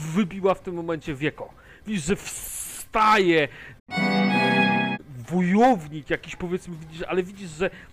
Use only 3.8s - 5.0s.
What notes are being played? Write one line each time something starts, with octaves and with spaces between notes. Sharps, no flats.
C#3 E3 G3 B3 F#5
C3 E3 G3 A#3 G#5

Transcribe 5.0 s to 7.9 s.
wojownik jakiś powiedzmy, widzisz, ale widzisz, że